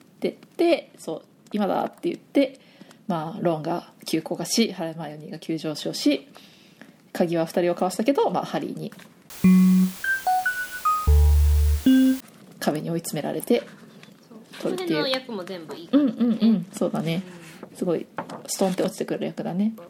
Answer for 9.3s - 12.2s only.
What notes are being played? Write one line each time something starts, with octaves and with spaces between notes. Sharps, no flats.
F#3
G6
F#5
F#6
D#6
D2
C4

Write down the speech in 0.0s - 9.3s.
ででそう今だって言って、まあ、ロンが急降下しハレマイオニーが急上昇し 鍵は2人をかわしたけど、まあ、ハリーに